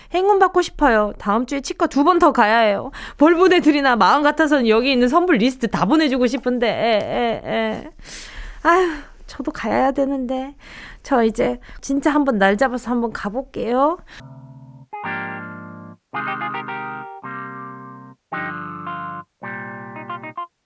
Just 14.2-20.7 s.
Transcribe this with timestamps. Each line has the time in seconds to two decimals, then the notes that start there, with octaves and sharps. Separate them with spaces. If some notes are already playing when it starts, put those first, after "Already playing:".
Already playing: D2 C3
14.93 G#4
15.03 G#2 F3 A#3 D4 G4 A#4
16.13 C3 D#3 G#3 F4 G#4
16.27 D#4 G4
16.41 F4 G#4
16.54 G4 A#4
16.68 G4 A#4
17.23 C3 G3 A#3
18.32 G2 D3 F3 D#4 G4
18.87 F4
19.42 C2 A#2 G3
19.96 D#4
20.10 F4
20.23 D#4
20.37 F4